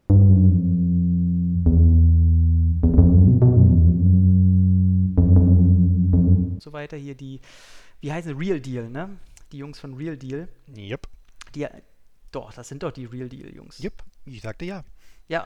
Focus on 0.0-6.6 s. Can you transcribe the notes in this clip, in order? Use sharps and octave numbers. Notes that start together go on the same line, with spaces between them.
G2
F#2
F2
E2
E2
E2
F2
F#2
B2
B2
F#2
F2
E2
F2
F#2
F2
F#2
F2
F#2
F2
F#2
F2
F#2
F2
F#2
F2
F#2